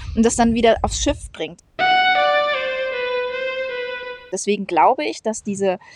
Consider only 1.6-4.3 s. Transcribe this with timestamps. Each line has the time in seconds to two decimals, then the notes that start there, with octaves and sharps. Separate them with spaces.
1.79 F#5
2.17 D5
2.55 C5
2.94 B4
3.32 C5
3.71 B4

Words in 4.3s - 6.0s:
Deswegen glaube ich, dass diese,